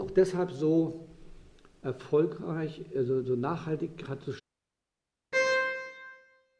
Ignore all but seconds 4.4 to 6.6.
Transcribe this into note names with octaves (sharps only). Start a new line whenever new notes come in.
C5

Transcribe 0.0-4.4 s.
auch deshalb so erfolgreich, also so nachhaltig, hat so